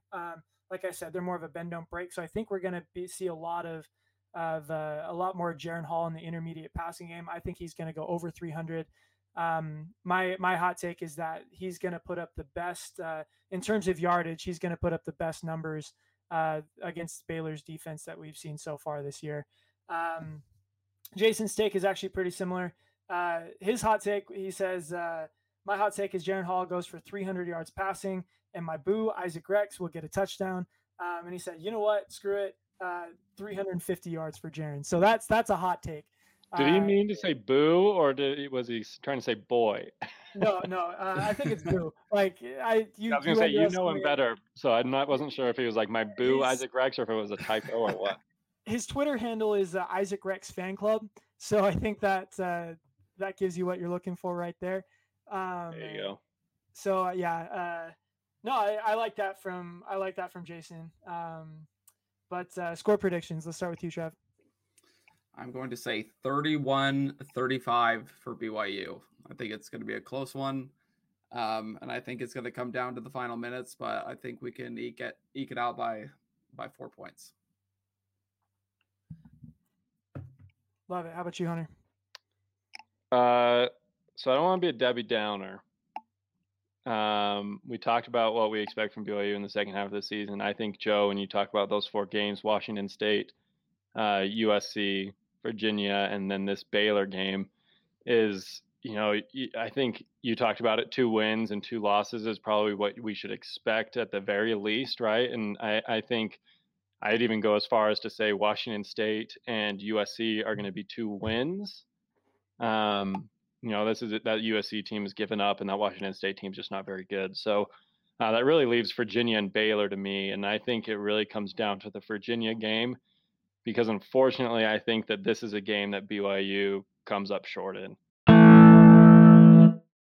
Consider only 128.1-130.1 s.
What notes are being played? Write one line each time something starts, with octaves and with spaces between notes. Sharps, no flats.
E3 A3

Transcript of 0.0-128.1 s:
Um, like I said, they're more of a bend don't break. So I think we're going to see a lot of of uh, a lot more Jaren Hall in the intermediate passing game. I think he's going to go over 300. Um, my my hot take is that he's going to put up the best uh, in terms of yardage. He's going to put up the best numbers uh, against Baylor's defense that we've seen so far this year. Um, Jason's take is actually pretty similar. Uh, his hot take, he says uh, my hot take is Jaren Hall goes for 300 yards passing, and my boo Isaac Rex will get a touchdown. Um, and he said, you know what? Screw it. Uh, 350 yards for Jaren. So that's that's a hot take. Did he uh, mean to say boo, or did, was he trying to say boy? no, no. Uh, I think it's boo. Like I, you, I was gonna say you know him better, so I not wasn't sure if he was like my boo his, Isaac Rex or if it was a typo or what. His Twitter handle is uh, Isaac Rex Fan Club, so I think that uh, that gives you what you're looking for right there. Um, there you go. So uh, yeah, uh, no, I, I, like that from I like that from Jason. Um, but uh, score predictions. Let's start with you, Trev. I'm going to say 31 35 for BYU. I think it's going to be a close one. Um, and I think it's going to come down to the final minutes, but I think we can eke it, eke it out by by four points. Love it. How about you, Hunter? Uh, so I don't want to be a Debbie Downer. Um, we talked about what we expect from BYU in the second half of the season. I think Joe, when you talk about those four games, Washington State, uh, USC, Virginia, and then this Baylor game, is you know I think you talked about it. Two wins and two losses is probably what we should expect at the very least, right? And I, I think I'd even go as far as to say Washington State and USC are going to be two wins. Um, you know, this is that USC team has given up, and that Washington State team is just not very good. So uh, that really leaves Virginia and Baylor to me, and I think it really comes down to the Virginia game because unfortunately, I think that this is a game that BYU comes up short in.